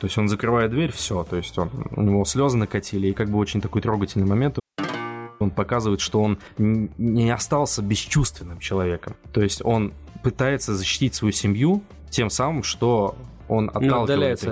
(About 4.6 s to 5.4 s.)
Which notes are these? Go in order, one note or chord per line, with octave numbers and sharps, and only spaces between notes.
G2
F3
B2
A#2